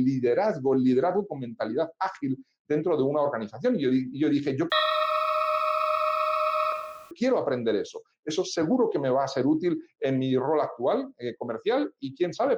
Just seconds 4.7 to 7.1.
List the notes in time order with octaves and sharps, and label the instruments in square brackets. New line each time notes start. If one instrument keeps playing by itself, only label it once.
[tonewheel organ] D#5 C#6 D#6 E6